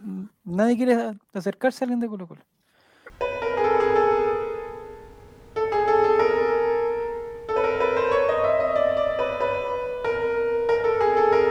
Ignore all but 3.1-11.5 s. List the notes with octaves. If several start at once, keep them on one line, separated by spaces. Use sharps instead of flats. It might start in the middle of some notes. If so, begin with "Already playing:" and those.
B4
A#4
G#4
A4
G#4
A4
A4
G#4
A4
A4
A#4
A4
B4
A#4
B4
C5
C#5
D#5
E5
D#5
D5
D5
B4
B4
A#4
A#4
A4
G#4
A4
A#4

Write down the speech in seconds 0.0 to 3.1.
nadie quiere acercarse a alguien de Colo Colo.